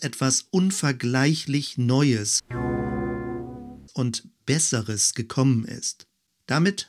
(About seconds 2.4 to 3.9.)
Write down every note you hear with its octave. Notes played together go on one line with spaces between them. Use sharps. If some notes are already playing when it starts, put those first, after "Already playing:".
G#1 C#2 B2 B3 F4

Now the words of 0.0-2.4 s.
etwas unvergleichlich Neues